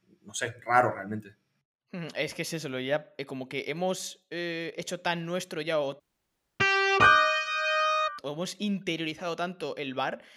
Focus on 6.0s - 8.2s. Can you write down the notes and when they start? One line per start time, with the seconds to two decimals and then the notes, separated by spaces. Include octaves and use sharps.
6.61 G4
7.01 D#5 D6 F#6 G6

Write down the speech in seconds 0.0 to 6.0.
no sé, raro realmente. Es que es eso, ya eh, como que hemos eh, hecho tan nuestro ya o,